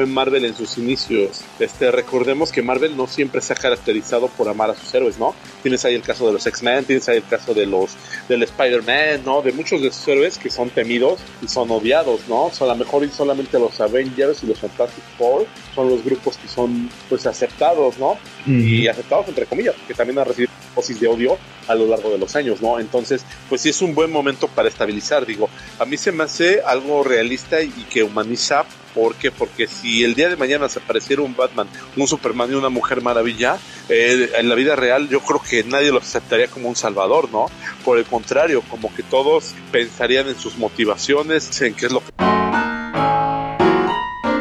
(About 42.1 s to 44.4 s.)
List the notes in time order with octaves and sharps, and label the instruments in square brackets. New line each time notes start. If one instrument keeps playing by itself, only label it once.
[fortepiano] F#2 F#3 A3 D#5 F#5 C6
A#3 D#4 A5 F#6
A1 D#3 C#4 G#5 E6
E3 F#3 G#3 A#3 F4 F#4
A#5 B5
A#3 C4 D4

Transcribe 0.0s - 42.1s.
Marvel en sus inicios. Este, recordemos que Marvel no siempre se ha caracterizado por amar a sus héroes, ¿no? Tienes ahí el caso de los X-Men, tienes ahí el caso de los del Spider-Man, ¿no? De muchos de sus héroes que son temidos y son odiados, ¿no? O a lo mejor solamente los Avengers y los Fantastic Four son los grupos que son pues aceptados, ¿no? Y aceptados entre comillas, que también han recibido dosis de odio a lo largo de los años, ¿no? Entonces, pues sí es un buen momento para estabilizar, digo, a mí se me hace algo realista y que humaniza ¿Por qué? Porque si el día de mañana se apareciera un Batman, un Superman y una Mujer Maravilla, eh, en la vida real yo creo que nadie lo aceptaría como un salvador, ¿no? Por el contrario, como que todos pensarían en sus motivaciones, en qué es lo que